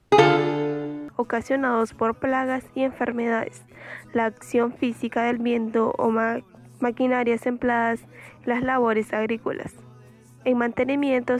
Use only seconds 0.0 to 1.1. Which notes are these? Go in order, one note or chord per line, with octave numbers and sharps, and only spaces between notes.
G#4
D3 F4 A4